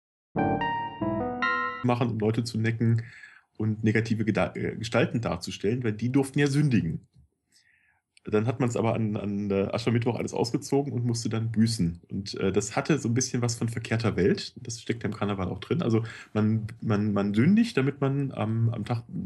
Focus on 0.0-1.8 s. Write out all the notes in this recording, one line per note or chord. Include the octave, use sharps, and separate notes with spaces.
G1 F#2 A2 D3 D4 G5
A#5
B1 G#2 E4
B3
C6 E6 F6 A#6 B6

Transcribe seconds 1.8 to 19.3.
machen, um Leute zu necken und negative Geda äh, Gestalten darzustellen, weil die durften ja sündigen. Dann hat man es aber an, an äh, Aschermittwoch alles ausgezogen und musste dann büßen. Und äh, das hatte so ein bisschen was von verkehrter Welt. Das steckt ja im Karneval auch drin. Also man, man, man sündigt, damit man am, am Tag